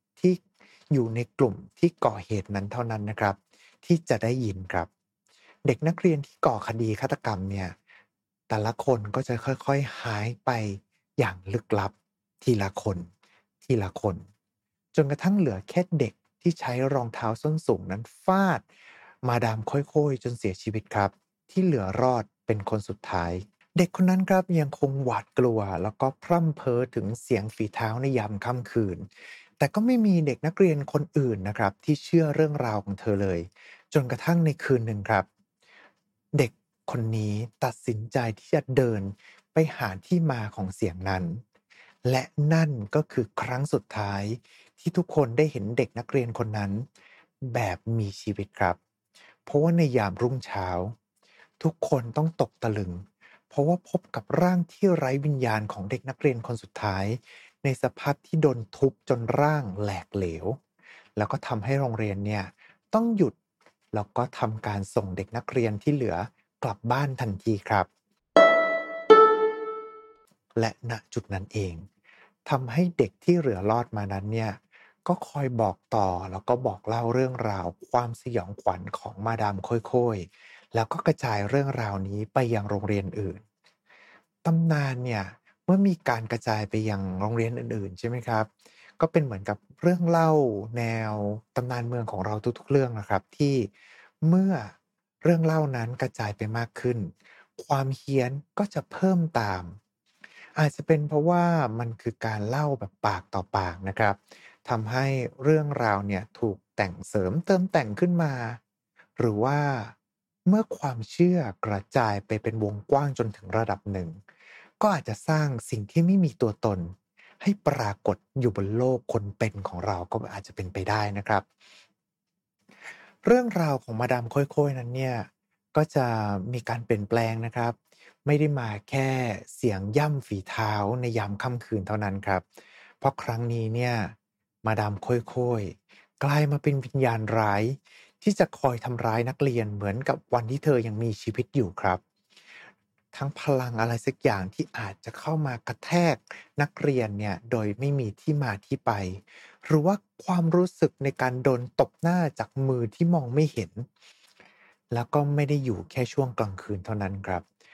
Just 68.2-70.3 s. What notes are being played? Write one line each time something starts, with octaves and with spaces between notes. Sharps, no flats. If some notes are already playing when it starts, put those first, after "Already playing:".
E5
A4